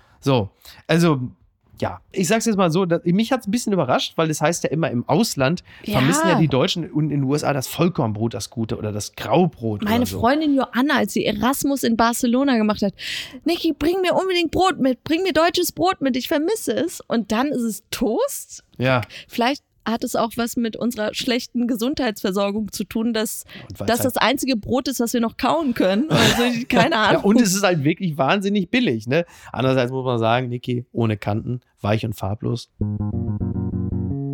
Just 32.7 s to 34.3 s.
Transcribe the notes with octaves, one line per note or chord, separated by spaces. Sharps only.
G#2
G#2
F#2 A#2
G#2
F#2 A#2
F#2 A#2
F#2 A#2
F#2 A#2
C#3